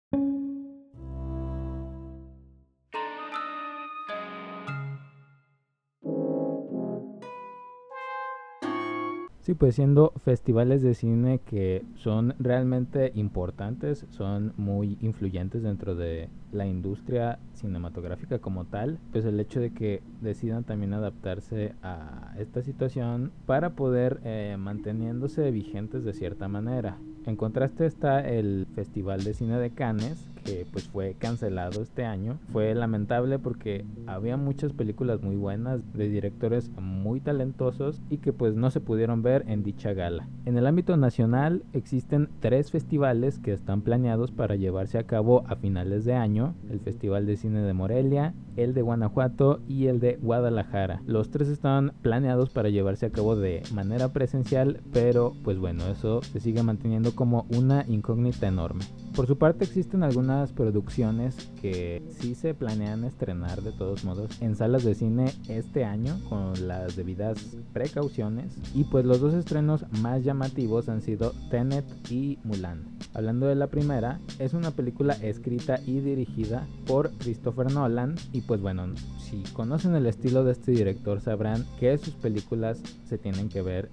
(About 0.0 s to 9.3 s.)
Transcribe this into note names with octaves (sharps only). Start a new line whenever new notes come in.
C#4
C2 E4
D4 D#4 A4 A#5 C6
D#6
A5 D#6 E6 F#6
F#2 G#3 D#5 G#6
C#3 D#6 F6 C7 E7
D#3 E3 G#3 C4 C#4 D#4
C3 F3 G#3
B4
C5 G#5
A2 C4 C#4 D#4 F4 C#6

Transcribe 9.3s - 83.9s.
Sí, pues siendo festivales de cine que son realmente importantes, son muy influyentes dentro de la industria cinematográfica como tal, pues el hecho de que decidan también adaptarse a esta situación para poder eh, manteniéndose vigentes de cierta manera. En contraste está el Festival de Cine de Cannes, que pues fue cancelado este año. Fue lamentable porque había muchas películas muy buenas de directores muy talentosos y que pues no se pudieron ver en dicha gala. En el ámbito nacional existen tres festivales que están planeados para llevarse a cabo a finales de año. El Festival de Cine de Morelia, el de Guanajuato y el de Guadalajara. Los tres están planeados para llevarse a cabo de manera presencial, pero pues bueno, eso se sigue manteniendo como una incógnita enorme. Por su parte existen algunas producciones que sí se planean estrenar de todos modos en salas de cine este año con las debidas precauciones y pues los dos estrenos más llamativos han sido Tenet y Mulan. Hablando de la primera, es una película escrita y dirigida por Christopher Nolan y pues bueno, si conocen el estilo de este director sabrán que sus películas se tienen que ver